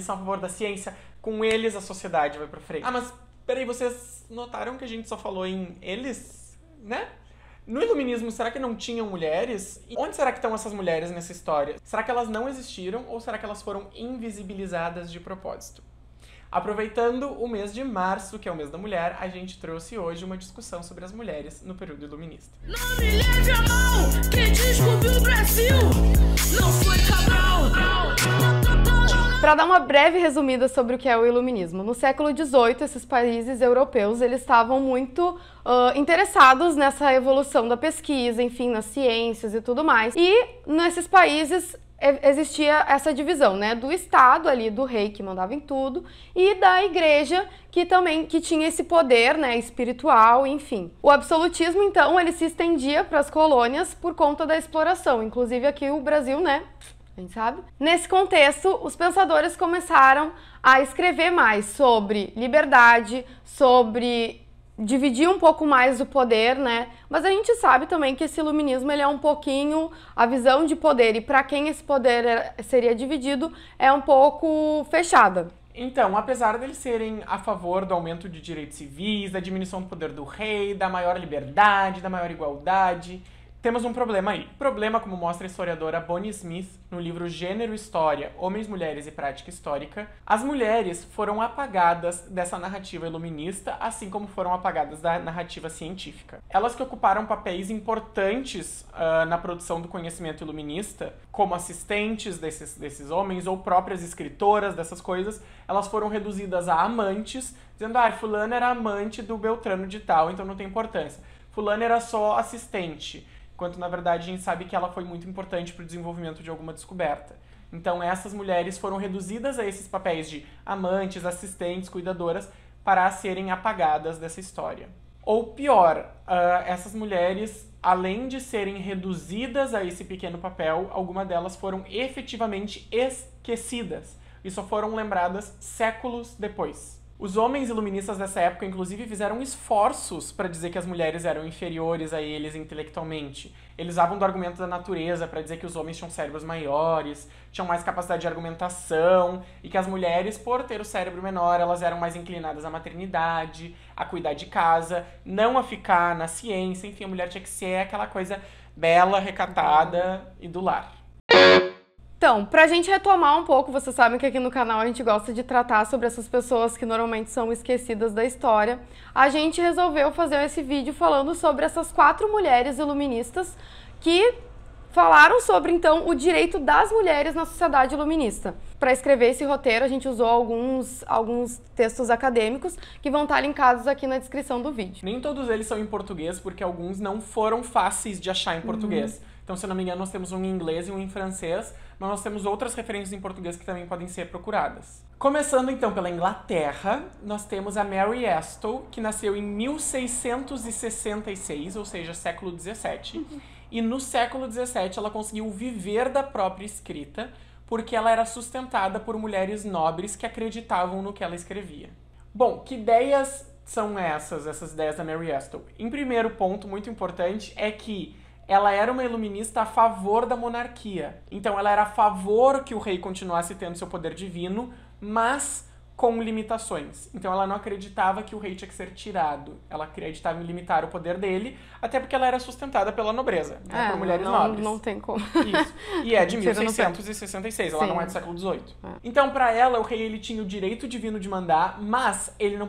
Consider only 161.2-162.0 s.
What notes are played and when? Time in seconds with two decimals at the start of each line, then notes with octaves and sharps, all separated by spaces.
161.31 A#4
161.33 F#4
161.36 C#5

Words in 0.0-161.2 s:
são a favor da ciência. Com eles a sociedade vai pra frente. Ah, mas peraí, vocês notaram que a gente só falou em eles, né? No iluminismo, será que não tinham mulheres? E onde será que estão essas mulheres nessa história? Será que elas não existiram ou será que elas foram invisibilizadas de propósito? Aproveitando o mês de março, que é o mês da mulher, a gente trouxe hoje uma discussão sobre as mulheres no período iluminista. Não me leve a mal, quem descobriu o Brasil não foi Cabral. Para dar uma breve resumida sobre o que é o iluminismo, no século XVIII esses países europeus eles estavam muito uh, interessados nessa evolução da pesquisa, enfim, nas ciências e tudo mais. E nesses países existia essa divisão, né, do Estado ali, do rei que mandava em tudo, e da igreja que também que tinha esse poder, né, espiritual, enfim. O absolutismo, então, ele se estendia para as colônias por conta da exploração, inclusive aqui o Brasil, né, a gente sabe. Nesse contexto, os pensadores começaram a escrever mais sobre liberdade, sobre dividir um pouco mais o poder, né? Mas a gente sabe também que esse iluminismo ele é um pouquinho a visão de poder e para quem esse poder é, seria dividido é um pouco fechada. Então, apesar deles serem a favor do aumento de direitos civis, da diminuição do poder do rei, da maior liberdade, da maior igualdade, temos um problema aí. Problema, como mostra a historiadora Bonnie Smith no livro Gênero História, Homens, Mulheres e Prática Histórica, as mulheres foram apagadas dessa narrativa iluminista, assim como foram apagadas da narrativa científica. Elas que ocuparam papéis importantes uh, na produção do conhecimento iluminista, como assistentes desses, desses homens ou próprias escritoras dessas coisas, elas foram reduzidas a amantes, dizendo, ah, fulano era amante do Beltrano de tal, então não tem importância. Fulano era só assistente quanto na verdade a gente sabe que ela foi muito importante para o desenvolvimento de alguma descoberta. Então essas mulheres foram reduzidas a esses papéis de amantes, assistentes, cuidadoras para serem apagadas dessa história. Ou pior, uh, essas mulheres, além de serem reduzidas a esse pequeno papel, algumas delas foram efetivamente esquecidas e só foram lembradas séculos depois. Os homens iluministas dessa época, inclusive, fizeram esforços para dizer que as mulheres eram inferiores a eles intelectualmente. Eles usavam do argumento da natureza para dizer que os homens tinham cérebros maiores, tinham mais capacidade de argumentação e que as mulheres, por ter o cérebro menor, elas eram mais inclinadas à maternidade, a cuidar de casa, não a ficar na ciência. Enfim, a mulher tinha que ser aquela coisa bela, recatada e do lar.